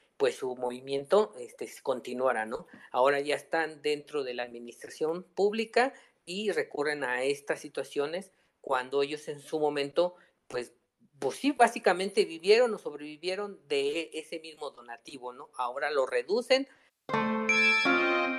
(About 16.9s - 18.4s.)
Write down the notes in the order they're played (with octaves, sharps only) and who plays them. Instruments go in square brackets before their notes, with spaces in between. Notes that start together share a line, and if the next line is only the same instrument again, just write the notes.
[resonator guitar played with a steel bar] A3 C5
[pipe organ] A5 E6 G#6 [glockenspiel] D7
[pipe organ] C4 C5 D#5 [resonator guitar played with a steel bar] C#4 F4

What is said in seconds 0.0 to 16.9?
pues su movimiento este, continuara, ¿no? Ahora ya están dentro de la administración pública y recurren a estas situaciones cuando ellos en su momento, pues, pues sí, básicamente vivieron o sobrevivieron de ese mismo donativo, ¿no? Ahora lo reducen